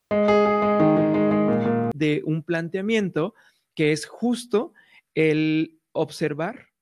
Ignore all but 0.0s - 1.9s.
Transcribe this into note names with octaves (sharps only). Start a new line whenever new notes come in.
G#3
G#4
G#4
G#3
D#3
D#3
G#3
G#3
A#2
A#2